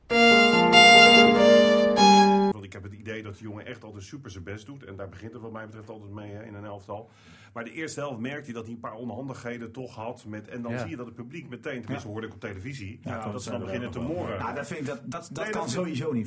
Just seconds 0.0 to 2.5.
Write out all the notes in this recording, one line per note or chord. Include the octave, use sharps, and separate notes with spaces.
A#3 F5
G#3
F3
G#3 F5
A#3
G#3
A#3
G#3
G#3
A#3 D5
G3 G#5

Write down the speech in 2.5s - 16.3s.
Want ik heb het idee dat de jongen echt altijd super zijn best doet. En daar begint het wat mij betreft altijd mee hè, in een elftal. Maar de eerste helft merkt hij dat hij een paar onhandigheden toch had. Met, en dan Ja. zie je dat het publiek meteen, tenminste hoorde ik op televisie, Ja, dat dat ze dan beginnen te moren. Dat, vind ik, dat, dat, dat Nee, kan sowieso niet.